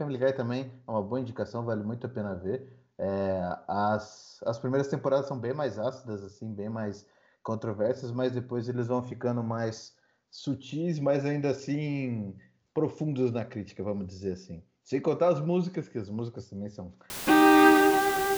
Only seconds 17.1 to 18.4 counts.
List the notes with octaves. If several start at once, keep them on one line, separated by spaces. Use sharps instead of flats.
D#4 G4
G4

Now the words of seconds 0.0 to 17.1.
Family Guy também é uma boa indicação vale muito a pena ver. É, as as primeiras temporadas são bem mais ácidas assim bem mais controversas mas depois eles vão ficando mais sutis mas ainda assim profundos na crítica vamos dizer assim. Sem contar as músicas que as músicas também são